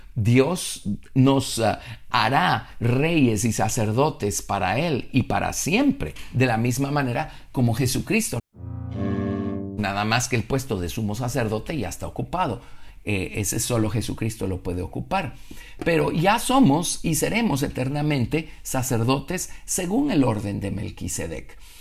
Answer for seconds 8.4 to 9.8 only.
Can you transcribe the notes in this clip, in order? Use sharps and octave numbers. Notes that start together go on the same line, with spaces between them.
F2 A#2
G2 D3 A3 A#3